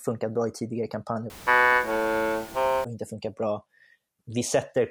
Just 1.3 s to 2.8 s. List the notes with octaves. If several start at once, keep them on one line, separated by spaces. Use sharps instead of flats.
B2
A2
C3